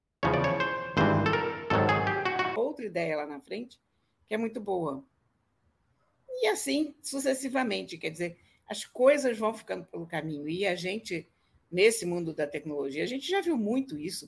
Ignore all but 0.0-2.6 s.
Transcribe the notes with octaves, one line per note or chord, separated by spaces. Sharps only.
E2 C#3 F3 C#5
D5
C#5
C5
G#1 G2 E3 C5
A4
A#4
G#1 G#2 D#3 F#3 A4
G#4
G4
F#4
F#4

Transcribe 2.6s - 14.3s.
outra ideia lá na frente que é muito boa. E assim sucessivamente, quer dizer, as coisas vão ficando pelo caminho. E a gente, nesse mundo da tecnologia, a gente já viu muito isso.